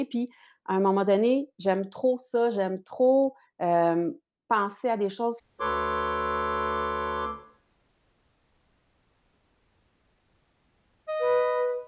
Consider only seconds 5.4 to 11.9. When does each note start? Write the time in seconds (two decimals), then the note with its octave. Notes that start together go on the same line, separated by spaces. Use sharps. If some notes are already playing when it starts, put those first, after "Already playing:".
5.60 D2 A4 B4 C#5 C6 D6
11.09 D#5
11.20 B4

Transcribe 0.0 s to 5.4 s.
Puis à un moment donné, j'aime trop ça, j'aime trop euh, penser à des choses.